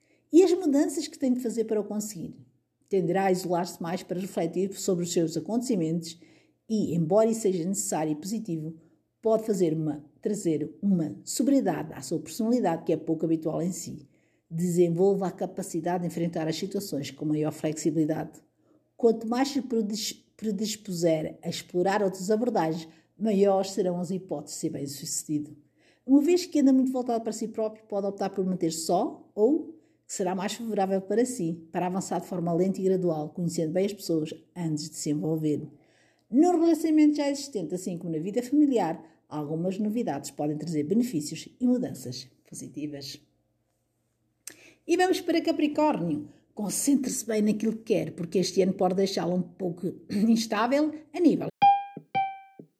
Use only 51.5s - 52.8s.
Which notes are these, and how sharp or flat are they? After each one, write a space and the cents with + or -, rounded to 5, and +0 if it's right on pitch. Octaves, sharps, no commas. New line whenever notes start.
G5 +35
G5 -15